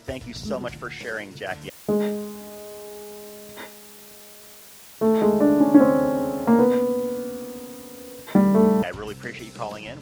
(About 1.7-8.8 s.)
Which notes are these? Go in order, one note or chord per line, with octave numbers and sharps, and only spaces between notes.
G#3
A3
G#3
D4
C#4
C#4
C4
A#3
B3
G3
A3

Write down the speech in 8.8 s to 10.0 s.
I really appreciate you calling in.